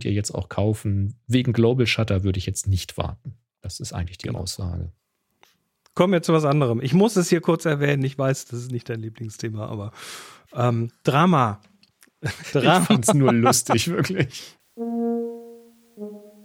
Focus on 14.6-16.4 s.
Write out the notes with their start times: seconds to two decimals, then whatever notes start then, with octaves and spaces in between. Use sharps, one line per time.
14.79 A#3
15.99 G#3